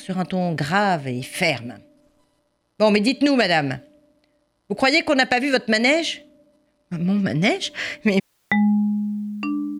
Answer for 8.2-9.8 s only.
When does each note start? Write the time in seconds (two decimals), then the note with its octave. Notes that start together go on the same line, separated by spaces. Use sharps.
8.52 G#3
9.43 D4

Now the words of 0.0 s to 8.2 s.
sur un ton grave et ferme. Bon, mais dites-nous, madame, vous croyez qu'on n'a pas vu votre manège? Mon manège? Mais,